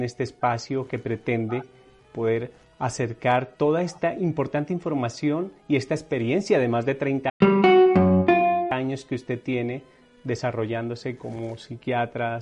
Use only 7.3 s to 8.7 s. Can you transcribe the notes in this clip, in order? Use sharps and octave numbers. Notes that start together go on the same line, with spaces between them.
G3
F#4
F#2
F4